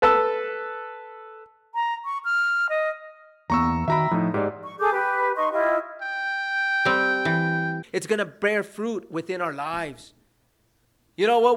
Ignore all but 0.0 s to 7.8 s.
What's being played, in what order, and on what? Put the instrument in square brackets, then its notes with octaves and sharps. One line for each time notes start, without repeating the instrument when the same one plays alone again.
[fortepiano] A4 B4 A5 E6
[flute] A#5
C#6
F6
D#5
[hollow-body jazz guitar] E2 A#3 B3 [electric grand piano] A#5 C#6 E6
[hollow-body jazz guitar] D#3 F#4 G5 [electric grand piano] E5 A#5 B5
[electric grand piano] A2 D#4 [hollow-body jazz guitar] F3
[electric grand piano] G#2 [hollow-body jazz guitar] G4 G#4 D5
[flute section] C#6
G#4 A4 D6 G6
G4 B4
D#4 D#5 C6 C#6
E4 F4 G4 D#5
[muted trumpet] G5
[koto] G3 C4
E3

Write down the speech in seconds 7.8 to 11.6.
It's going to bear fruit within our lives. You know what?